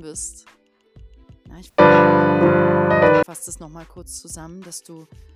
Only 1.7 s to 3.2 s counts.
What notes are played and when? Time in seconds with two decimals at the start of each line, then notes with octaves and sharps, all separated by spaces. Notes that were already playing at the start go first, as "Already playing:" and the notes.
1.78 G2 D3 F3 B4 D5
2.41 G2 D3 F3
2.90 D#5
3.02 D#3 B4 D5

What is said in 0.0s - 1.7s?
bist. Ja, ich